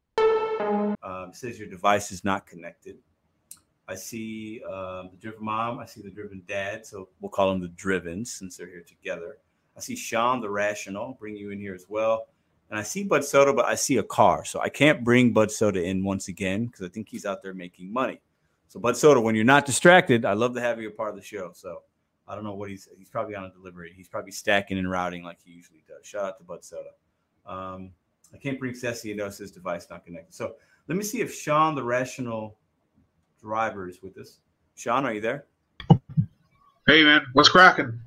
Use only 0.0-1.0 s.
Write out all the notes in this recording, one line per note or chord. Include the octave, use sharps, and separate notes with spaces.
A4
G#3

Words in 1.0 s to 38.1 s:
Um, says your device is not connected. I see um, the driven mom. I see the driven dad. So we'll call them the driven since they're here together. I see Sean the rational. Bring you in here as well. And I see Bud Soda, but I see a car. So I can't bring Bud Soda in once again because I think he's out there making money. So Bud Soda, when you're not distracted, I love to have you a part of the show. So I don't know what he's he's probably on a delivery. He's probably stacking and routing like he usually does. Shout out to Bud Soda. Um, I can't bring. It knows his device not connected. So let me see if Sean the rational driver is with us. Sean, are you there? Hey man, what's cracking?